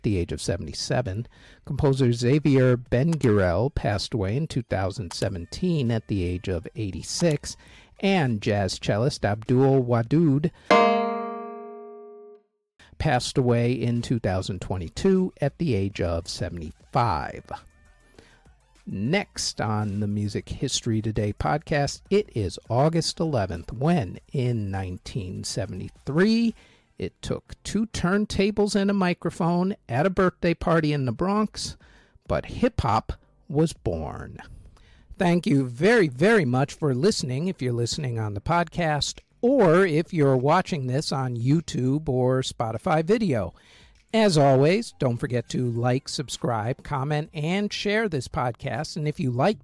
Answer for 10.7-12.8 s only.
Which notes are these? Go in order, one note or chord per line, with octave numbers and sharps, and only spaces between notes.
G#3 A#3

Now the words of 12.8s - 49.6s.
passed away in 2022 at the age of 75. Next on the Music History Today podcast, it is August 11th when, in 1973, it took two turntables and a microphone at a birthday party in the Bronx, but hip hop was born. Thank you very, very much for listening if you're listening on the podcast or if you're watching this on YouTube or Spotify video. As always, don't forget to like, subscribe, comment, and share this podcast. And if you like